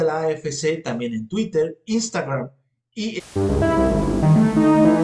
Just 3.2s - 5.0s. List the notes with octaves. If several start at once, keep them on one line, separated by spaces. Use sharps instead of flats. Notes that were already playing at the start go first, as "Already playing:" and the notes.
G2
C#2
E4
C2
G#1
G1
D#3
A3
D#4
E3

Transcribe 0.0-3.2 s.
la AFC, también en Twitter, Instagram y